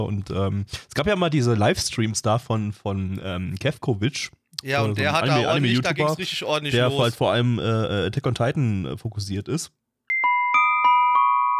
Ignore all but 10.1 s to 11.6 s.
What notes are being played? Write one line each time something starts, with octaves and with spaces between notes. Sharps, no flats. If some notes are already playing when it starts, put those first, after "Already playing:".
Already playing: C7
B5
D#6 D7
B5
C#6